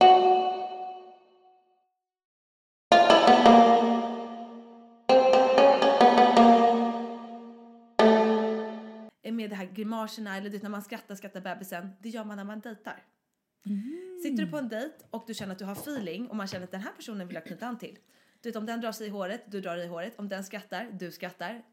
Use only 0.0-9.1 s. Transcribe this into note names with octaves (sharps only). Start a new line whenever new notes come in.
F#4
F4
E4
B3
A#3
C4
C4
C#4
C#4
B3
B3
A#3
A3